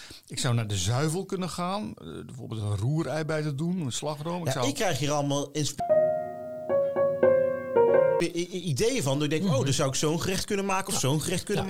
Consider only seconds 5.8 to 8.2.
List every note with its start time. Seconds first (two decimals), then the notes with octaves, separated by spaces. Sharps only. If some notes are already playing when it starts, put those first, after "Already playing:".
Already playing: F5
5.89 D#5
6.69 C#5
6.96 C#5
7.23 C5
7.76 A#4
7.88 C#5
7.94 C5